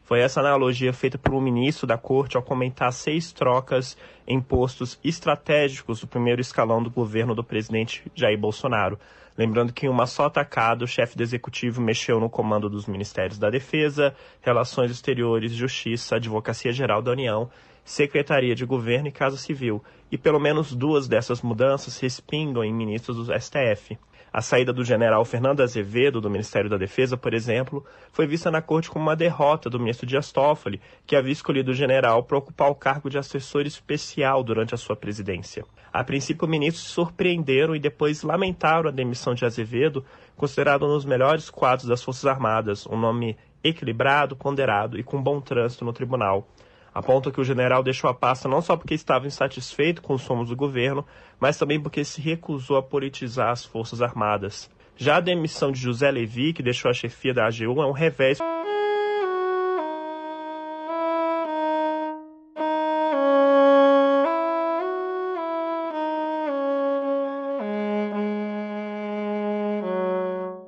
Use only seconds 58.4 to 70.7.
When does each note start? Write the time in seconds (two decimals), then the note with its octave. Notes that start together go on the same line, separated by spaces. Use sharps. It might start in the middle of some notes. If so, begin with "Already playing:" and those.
Already playing: E4
58.65 G#4
59.22 F#4
59.78 D#4
60.88 E4
61.45 D#4
62.57 D#4
63.12 C#4
64.24 E4
64.79 F#4
65.36 E4
65.92 D#4
66.48 C#4
67.04 C#4
67.60 G#3
68.15 G#3
69.83 F#3